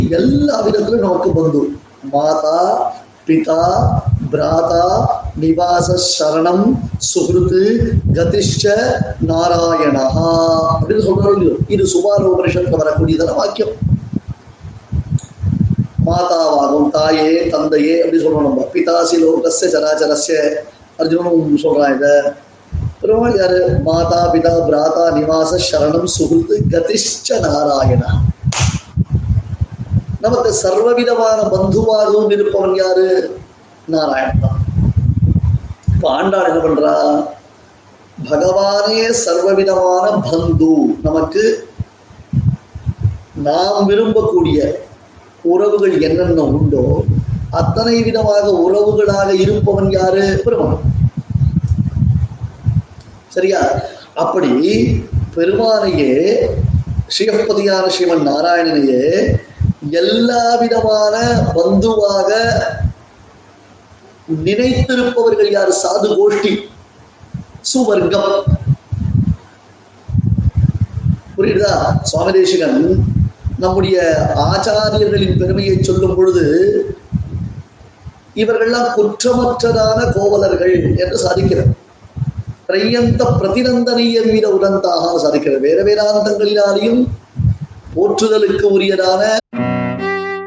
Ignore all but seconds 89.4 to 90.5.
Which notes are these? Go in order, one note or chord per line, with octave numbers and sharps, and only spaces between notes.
F#2 B2
G4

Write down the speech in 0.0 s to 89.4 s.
எல்லா விதத்திலும் நமக்கு பந்து. மாதா பிதா பிராதா நிவாச சரணம் சுகிருத்து கதிஷ்ட நாராயணா அப்படின்னு சொல்றோம் இல்லையோ? இது சுபார உபனிஷத்துல வரக்கூடியதான வாக்கியம். மாதாவாகும் தாயே தந்தையே அப்படின்னு சொல்றோம் நம்ம. பிதாசி லோகச சராச்சரஸ்ய. அர்ஜுனும் சொல்றான் இத. பெருமாள் யாரு? மாதா பிதா பிராதா நிவாச சரணம் சுகிருத்து கதிஷ்ட நாராயணா. நமக்கு சர்வவிதமான பந்துவாகவும் இருப்பவன் யாரு? நாராயணன் இப்ப ஆண்டாள் என்ன பண்றா? பகவானே சர்வவிதமான பந்து. நமக்கு நாம் விரும்பக்கூடிய உறவுகள் என்னென்ன உண்டோ அத்தனை விதமாக உறவுகளாக இருப்பவன் யாரு? பெருமான் சரியா? அப்படி பெருமானையே ஸ்ரீபதியான ஸ்ரீமன் நாராயணனையே எல்லா விதமான பந்துவாக நினைத்திருப்பவர்கள் யார்? சாது கோஷ்டி. சுவர்க்கம். புரியுதா? சுவாமி தேசிகன் நம்முடைய ஆச்சாரியர்களின் பெருமையை சொல்லும் பொழுது இவர்கள்லாம் குற்றமற்றதான கோவலர்கள் என்று சாதிக்கிறார். திரையந்த பிரதிநந்தனீய வீர உடந்தாக சாதிக்கிறார். வேற வேதாந்தங்களினாலையும் போற்றுதலுக்கு உரியதான